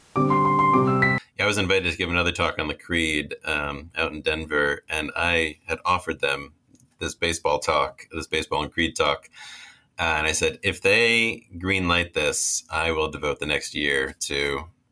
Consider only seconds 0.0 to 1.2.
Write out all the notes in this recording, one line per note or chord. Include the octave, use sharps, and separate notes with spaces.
D3 G3 C4 D6
C6
C6
C6
C3 G3 C4 D6
E6
B6